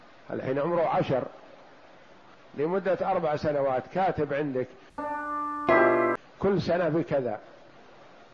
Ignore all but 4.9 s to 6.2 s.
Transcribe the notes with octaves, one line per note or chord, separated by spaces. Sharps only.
D4
B2 E4 F4 G4 C#5 E5